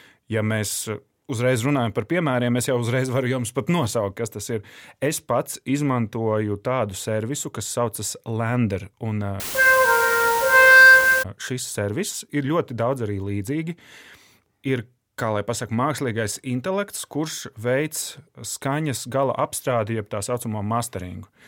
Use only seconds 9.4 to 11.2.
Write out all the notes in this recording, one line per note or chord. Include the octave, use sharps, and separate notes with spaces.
C5
A#4
C5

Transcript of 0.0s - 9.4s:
Ja mēs uzreiz runājam par piemēriem, es jau uzreiz varu jums pat nosaukt, kas tas ir. Es pats izmantoju tādu servisu, kas saucas Lander, un